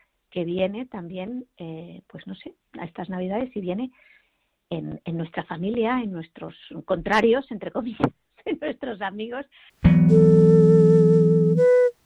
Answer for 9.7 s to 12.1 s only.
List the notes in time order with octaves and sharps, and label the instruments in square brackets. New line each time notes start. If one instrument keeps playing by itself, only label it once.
[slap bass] E3 F#3 B3
[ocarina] A4
B4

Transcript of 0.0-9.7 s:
que viene también, eh, pues no sé, a estas navidades y viene en, nuestra familia, en nuestros contrarios, entre comillas, en nuestros amigos